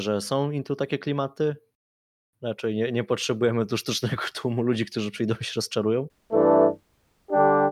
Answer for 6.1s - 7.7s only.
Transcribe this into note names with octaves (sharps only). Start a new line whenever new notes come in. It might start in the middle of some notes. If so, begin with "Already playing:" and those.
G2 E3 A3 D4 A4
D3 G3 D4 G4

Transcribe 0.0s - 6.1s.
że są into takie klimaty. Raczej nie, nie potrzebujemy tu sztucznego tłumu ludzi, którzy przyjdą i się rozczarują.